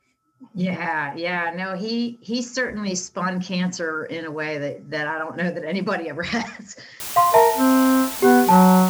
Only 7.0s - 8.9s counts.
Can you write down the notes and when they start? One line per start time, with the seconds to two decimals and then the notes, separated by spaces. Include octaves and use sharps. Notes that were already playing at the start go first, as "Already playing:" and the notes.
7.16 F5 C6
7.34 A#4 E5 A5
7.57 C4
8.22 B3 G4
8.49 F#3 A5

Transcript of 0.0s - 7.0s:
Yeah, yeah. No, he he certainly spun cancer in a way that that I don't know that anybody ever has.